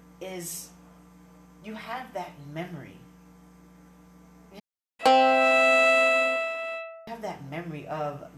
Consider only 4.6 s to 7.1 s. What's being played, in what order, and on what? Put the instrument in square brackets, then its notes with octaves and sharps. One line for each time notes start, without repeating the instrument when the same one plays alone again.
[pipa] C4 [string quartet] E5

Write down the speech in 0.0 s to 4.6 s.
is you have that memory. You